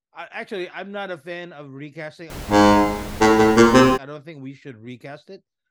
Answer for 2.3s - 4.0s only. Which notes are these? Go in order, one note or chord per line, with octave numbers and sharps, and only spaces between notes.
G#2
A2
A2
A#2
C3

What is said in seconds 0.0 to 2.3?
I, actually, I'm not a fan of recasting.